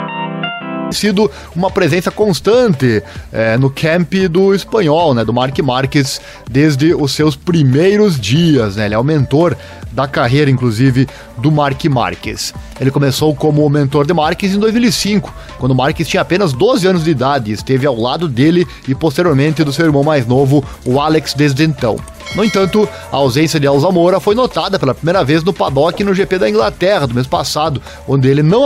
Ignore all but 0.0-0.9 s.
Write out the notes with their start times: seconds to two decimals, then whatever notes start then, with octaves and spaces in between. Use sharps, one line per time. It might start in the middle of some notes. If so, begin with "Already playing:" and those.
Already playing: E3 G3 C4 E4
0.08 A#5
0.43 F5
0.61 E3 G3 C4 E4 E5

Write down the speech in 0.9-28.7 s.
sido uma presença constante é, no camp do espanhol, né, do Mark Marques, desde os seus primeiros dias. Né, ele é o mentor da carreira, inclusive, do Mark Marques. Ele começou como mentor de Marques em 2005, quando Marques tinha apenas 12 anos de idade e esteve ao lado dele e posteriormente do seu irmão mais novo, o Alex, desde então. No entanto, a ausência de Alzamora foi notada pela primeira vez no paddock no GP da Inglaterra do mês passado, onde ele não